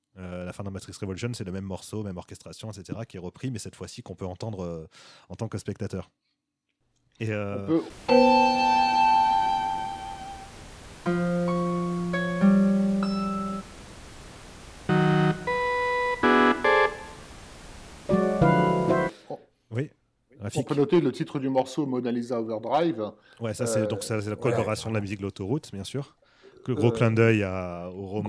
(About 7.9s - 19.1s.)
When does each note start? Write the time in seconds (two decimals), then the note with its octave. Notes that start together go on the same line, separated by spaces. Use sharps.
8.09 B3 B4 C5 G5 A5
11.06 F3
11.48 C#6
12.13 C#5
12.41 G3
13.03 E6
14.89 D#3 F#3
15.47 B4
16.23 B3 D4 E4 F#4 G#4
16.64 G#4 A4 C5 D5
18.09 F#3 G#3 F#4 D5
18.41 D3 F3 E4 B4 F5
18.88 E4 F#4 C5 E5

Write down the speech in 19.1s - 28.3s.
Oui. On peut noter le titre du morceau Mona Lisa Overdrive. Ouais, ça c'est donc c'est la collaboration de la musique de l'autoroute, bien sûr. Gros clin d'œil au roman.